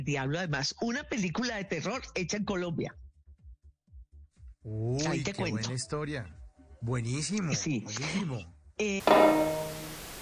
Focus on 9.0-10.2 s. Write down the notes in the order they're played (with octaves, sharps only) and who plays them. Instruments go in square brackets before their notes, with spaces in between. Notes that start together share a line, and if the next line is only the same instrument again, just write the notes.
[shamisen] D#3 D#4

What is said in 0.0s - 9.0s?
diablo, además, una película de terror hecha en Colombia. Uy, qué buena historia. Buenísimo. Sí. Buenísimo.